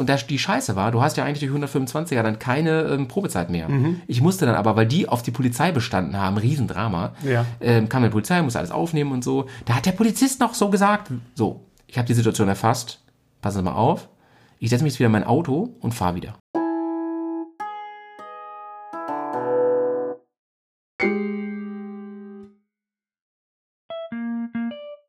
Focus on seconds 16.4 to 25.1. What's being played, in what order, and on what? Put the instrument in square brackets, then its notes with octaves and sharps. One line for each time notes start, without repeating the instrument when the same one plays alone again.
[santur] E4 G#5 A5
[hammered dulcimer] G#4
D#5
E4
D3
B2
[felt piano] G#3 G4 C7 C#7
[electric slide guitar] E5
A#3
A#3
D5